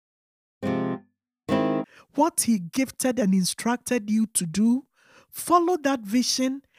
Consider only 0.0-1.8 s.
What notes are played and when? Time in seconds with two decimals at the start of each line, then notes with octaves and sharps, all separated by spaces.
0.63 C3 F3 G#3 C4
1.49 D#3 G#3 C4 E4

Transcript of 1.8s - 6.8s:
What He gifted and instructed you to do, follow that vision